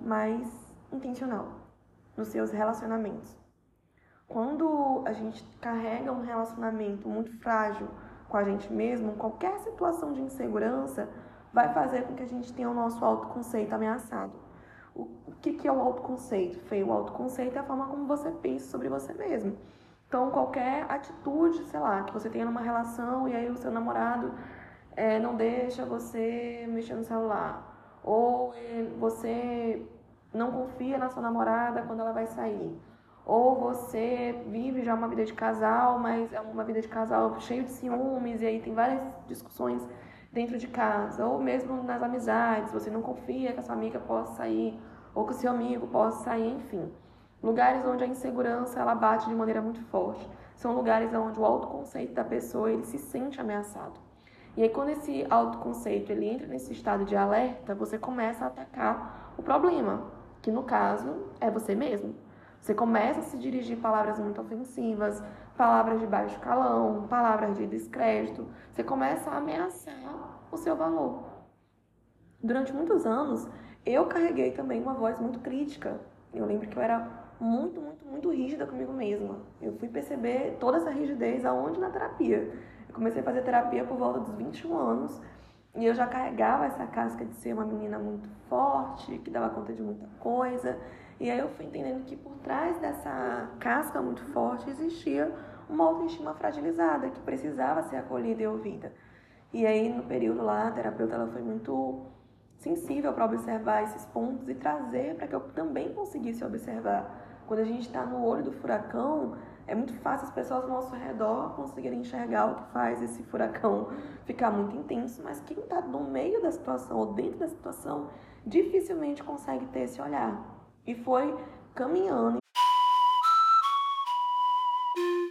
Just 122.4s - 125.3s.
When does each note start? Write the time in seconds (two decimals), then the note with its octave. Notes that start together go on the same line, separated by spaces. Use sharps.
122.56 B5
123.23 E6
123.63 C#6
124.06 B5
124.96 F4